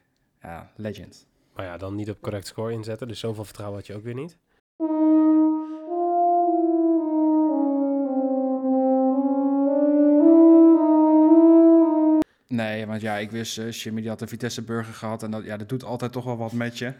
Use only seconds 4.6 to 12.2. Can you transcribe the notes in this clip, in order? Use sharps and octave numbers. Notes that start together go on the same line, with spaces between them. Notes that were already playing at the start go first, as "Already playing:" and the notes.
D#4
F4
E4
D#4
C#4
C4
C4
C#4
D4
E4
D#4
E4
D#4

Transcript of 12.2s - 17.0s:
Nee, want ja, ik wist, eh, Jimmy die had een Vitesse Burger gehad. En dat, ja, dat doet altijd toch wel wat met je.